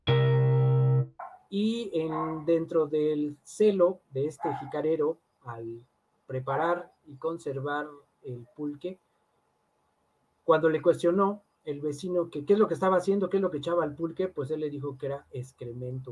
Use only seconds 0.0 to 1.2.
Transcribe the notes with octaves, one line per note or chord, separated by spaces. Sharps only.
C3 E4 A#4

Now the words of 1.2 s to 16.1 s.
y en, dentro del celo de este jicarero, al preparar y conservar el pulque, cuando le cuestionó el vecino que qué es lo que estaba haciendo, qué es lo que echaba al pulque, pues él le dijo que era excremento